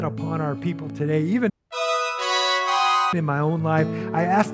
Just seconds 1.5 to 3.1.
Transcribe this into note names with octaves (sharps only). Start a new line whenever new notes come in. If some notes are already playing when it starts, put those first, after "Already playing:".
B4 E5 D#6
F#4 C#5 B5
C#5 F#5 G5 B5 C6 D#6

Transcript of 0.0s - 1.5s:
upon our people today, even